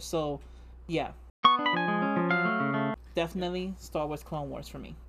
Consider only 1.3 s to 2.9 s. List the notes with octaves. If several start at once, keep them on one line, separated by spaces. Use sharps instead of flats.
B3 C#6
D4
B5
F3 G#5
G#3
C#4
F3
F#3 F5
A3
C#3
A3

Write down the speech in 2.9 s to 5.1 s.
definitely Star Wars Clone Wars for me.